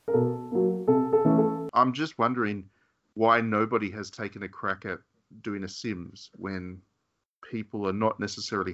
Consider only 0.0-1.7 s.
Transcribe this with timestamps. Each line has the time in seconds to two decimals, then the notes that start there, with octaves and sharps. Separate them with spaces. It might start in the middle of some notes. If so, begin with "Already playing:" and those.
0.08 A#4
0.13 B2 A4
0.51 F#3 A#3
0.88 C3 A4
1.13 A4
1.25 E3 A3 C#4
1.38 A4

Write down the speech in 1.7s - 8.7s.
I'm just wondering why nobody has taken a crack at doing a Sims when people are not necessarily